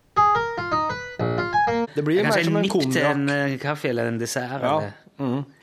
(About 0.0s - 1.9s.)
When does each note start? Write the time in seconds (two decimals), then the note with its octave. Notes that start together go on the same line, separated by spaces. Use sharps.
0.17 G#4
0.35 A#4
0.58 F4
0.72 D#4
0.90 B4
1.20 A#1
1.38 F4
1.53 G#5
1.67 A#3